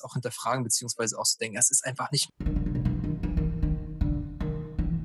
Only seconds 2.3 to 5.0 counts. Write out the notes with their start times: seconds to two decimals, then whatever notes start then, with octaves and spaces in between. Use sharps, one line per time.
2.40 D3
2.46 D#3
2.56 D3
2.66 C#3
2.75 B2
2.85 E3
3.04 D#3
3.23 E3
3.37 D#3
3.63 D#3
4.01 D3
4.40 D#3
4.79 E3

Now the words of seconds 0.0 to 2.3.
auch hinterfragen, beziehungsweise auch so denken, es ist einfach nicht